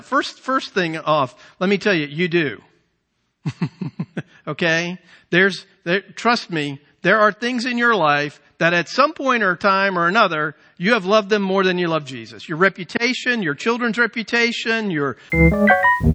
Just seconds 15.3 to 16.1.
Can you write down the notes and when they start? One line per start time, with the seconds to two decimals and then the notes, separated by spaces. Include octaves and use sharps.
15.32 C#2 E3 C7
15.52 G#3 D5
15.67 C#5 F#5 G6 B6
15.83 B5 A#6
16.00 A1 D#2